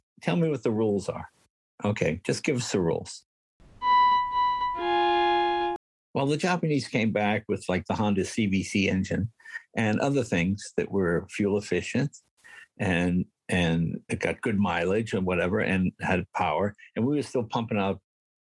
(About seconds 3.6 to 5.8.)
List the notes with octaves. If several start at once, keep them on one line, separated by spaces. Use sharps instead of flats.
B5
B5
F4 G#5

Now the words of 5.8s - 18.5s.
Well, the Japanese came back with like the Honda CVCC engine and other things that were fuel efficient and and it got good mileage and whatever and had power. And we were still pumping out